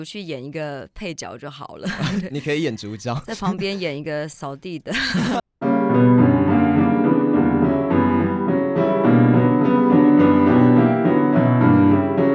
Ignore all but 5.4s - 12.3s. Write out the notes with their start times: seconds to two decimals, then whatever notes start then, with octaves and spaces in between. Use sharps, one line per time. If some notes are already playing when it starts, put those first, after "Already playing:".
5.61 C#3 G3 A#3 C#4
5.89 B2 G3 B3
6.18 F#2 D3 G3 C#4
6.48 F#2 D3 A#3
6.75 C#3 E3 G3 A#3 D4
7.04 C#3 E3 B3 D4
7.33 E2 D3 G3 A#3 D4
7.61 C#3 F#3 C#4 E4
7.90 F#2 E3 G3 B3
8.18 E3 G3 B3
8.46 C#3 F#3 C#4
8.75 C#3 E3 G3 C#4 E4
9.04 B2 G3 A#3 D4
9.32 D3 F#3 B3
9.61 C#3 G3 B3
9.90 D3 F#3 B3 D4
10.17 F#2 E3 G3 B3 D4
10.46 B2 F#3 B3 D4 G4
10.74 E3 A#3 E4 G4
11.04 D3 F#3 B3
11.32 B2 F#3 C#4 E4
11.61 G2 E3 A#3 D4
11.89 C#3 G3 C#4 E4 G4
12.17 C#3 F#3 C#4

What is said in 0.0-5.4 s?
我去演一个配角就好了。你可以演主角，在旁边演一个扫地的